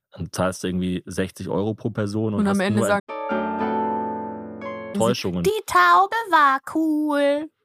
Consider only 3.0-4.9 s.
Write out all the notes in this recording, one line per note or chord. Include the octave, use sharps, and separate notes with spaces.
D#4 A4 C#5 D5
F#2 A3 D4 G5 F6
F2 A2 A4 B4 F#5 G5
C#5 C6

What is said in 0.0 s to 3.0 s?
Dann zahlst du irgendwie 60 Euro pro Person und, Und am hast Ende nur sagen